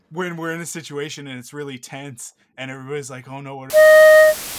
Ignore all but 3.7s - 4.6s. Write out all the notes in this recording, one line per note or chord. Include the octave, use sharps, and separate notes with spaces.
D#5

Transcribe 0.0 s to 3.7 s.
when we're in a situation and it's really tense and everybody's like oh no what